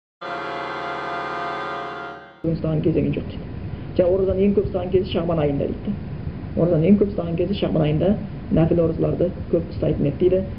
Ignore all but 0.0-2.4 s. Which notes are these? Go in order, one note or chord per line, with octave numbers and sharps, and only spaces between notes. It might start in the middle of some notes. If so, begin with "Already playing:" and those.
D#2 A2 C#3 F3 F#3 F5